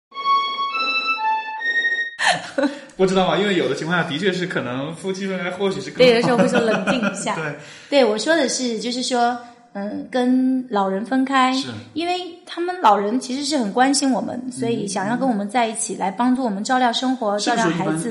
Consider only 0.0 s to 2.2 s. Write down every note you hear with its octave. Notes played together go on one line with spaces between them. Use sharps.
C#6
E6
A5
A#6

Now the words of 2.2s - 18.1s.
不知道吗？因为有的情况下的确是可能夫妻分开，或许是更对，有的时候会说冷静一下。对，对我说的是，就是说，嗯，跟老人分开，是因为他们老人其实是很关心我们，所以想要跟我们在一起，来帮助我们照料生活、照料孩子。